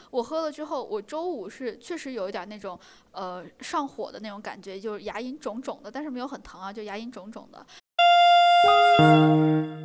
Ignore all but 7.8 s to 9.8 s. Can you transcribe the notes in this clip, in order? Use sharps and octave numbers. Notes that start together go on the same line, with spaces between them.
F5
G#4 G5 D#6
D#3